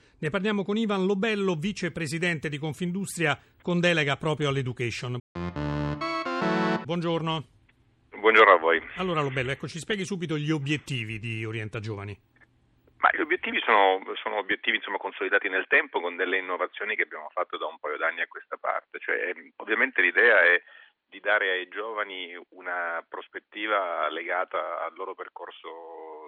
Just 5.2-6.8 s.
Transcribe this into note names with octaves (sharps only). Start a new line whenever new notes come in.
F2
D2
E4 C#6
C4 F4
E3 F#3 A3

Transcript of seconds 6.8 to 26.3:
Buongiorno. Buongiorno a voi. Allora Lobello, ecco, ci spieghi subito gli obiettivi di Orienta Giovani. Ma gli obiettivi sono, sono obiettivi insomma, consolidati nel tempo con delle innovazioni che abbiamo fatto da un paio d'anni a questa parte. Cioè, ovviamente l'idea è di dare ai giovani una prospettiva legata al loro percorso